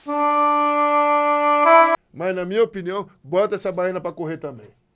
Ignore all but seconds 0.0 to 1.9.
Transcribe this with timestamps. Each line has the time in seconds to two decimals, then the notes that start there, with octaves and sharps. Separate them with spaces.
0.08 D4
1.66 E4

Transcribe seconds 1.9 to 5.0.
Mas, na minha opinião, bota essa baiana pra correr também.